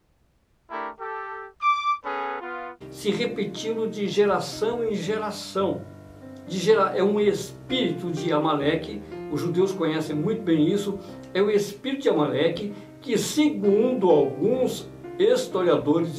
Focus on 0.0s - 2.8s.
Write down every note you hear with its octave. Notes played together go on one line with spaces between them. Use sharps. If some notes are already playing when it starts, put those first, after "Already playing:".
A3 D4 E4 G4 A#4
G4 A4
D6
B3 C#4 G#4 A4 B4
B3 F4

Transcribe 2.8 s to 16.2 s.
se repetindo de geração em geração. De gera... É um espírito de Amaleque, os judeus conhecem muito bem isso, é o espírito de Amaleque que, segundo alguns historiadores